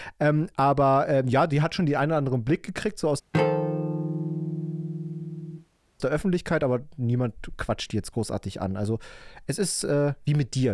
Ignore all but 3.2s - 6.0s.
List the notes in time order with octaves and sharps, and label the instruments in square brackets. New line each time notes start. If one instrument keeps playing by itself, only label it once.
[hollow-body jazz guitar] D#3 F3 A4